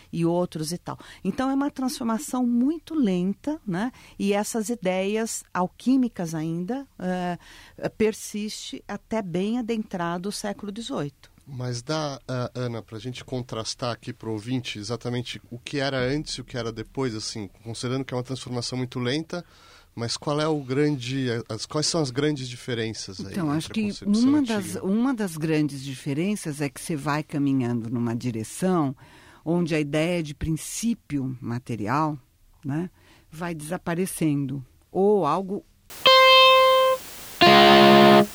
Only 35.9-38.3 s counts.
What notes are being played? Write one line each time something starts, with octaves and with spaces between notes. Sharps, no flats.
C5
G#3 F4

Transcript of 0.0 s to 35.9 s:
e outros e tal. Então é uma transformação muito lenta, né? e essas ideias alquímicas ainda uh, persiste até bem adentrado o século XVIII. Mas dá, uh, Ana, para a gente contrastar aqui para o ouvinte exatamente o que era antes e o que era depois, assim, considerando que é uma transformação muito lenta, mas qual é o grande, as, quais são as grandes diferenças aí? Então, acho que uma das, uma das grandes diferenças é que você vai caminhando numa direção onde a ideia de princípio material né, vai desaparecendo. Ou algo